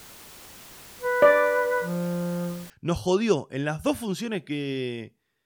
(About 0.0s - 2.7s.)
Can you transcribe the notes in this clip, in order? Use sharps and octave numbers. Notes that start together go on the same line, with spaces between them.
B4
D5
F3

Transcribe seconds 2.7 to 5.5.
Nos jodió en las dos funciones que,